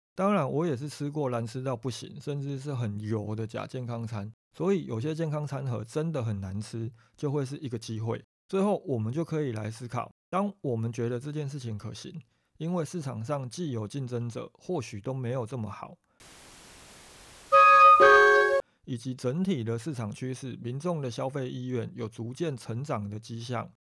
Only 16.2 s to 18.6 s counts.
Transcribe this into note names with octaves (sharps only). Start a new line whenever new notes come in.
C#5 D#6
F#4 G#4 C#5 G6